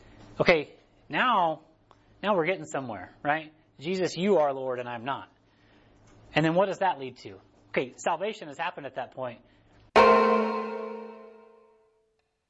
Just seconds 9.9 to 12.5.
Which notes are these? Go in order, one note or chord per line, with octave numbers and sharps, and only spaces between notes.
A3 A#4 C5